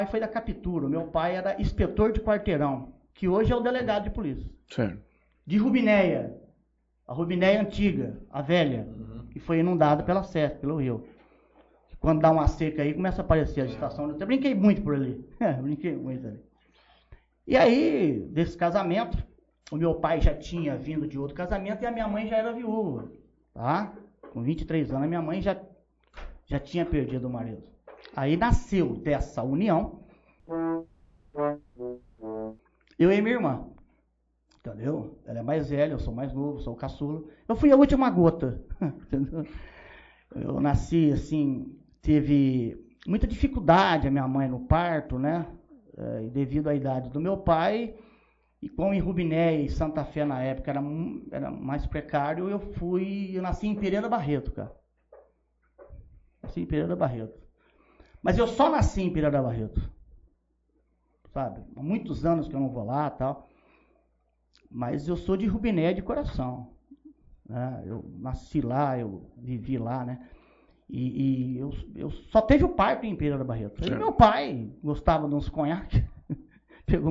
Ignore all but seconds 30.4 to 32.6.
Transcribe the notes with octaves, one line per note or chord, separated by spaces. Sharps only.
E3
D3
B2
A2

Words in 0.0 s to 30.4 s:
foi da captura. O meu pai era inspetor de quarteirão, que hoje é o delegado de polícia. Certo. De Rubinéia. A Rubinéia antiga, a velha, que foi inundada pela Sete, pelo rio. Quando dá uma seca aí, começa a aparecer a estação. Eu brinquei muito por ali. É, brinquei muito ali. E aí, desse casamento, o meu pai já tinha vindo de outro casamento e a minha mãe já era viúva. Tá? Com 23 anos, a minha mãe já, já tinha perdido o marido. Aí nasceu dessa união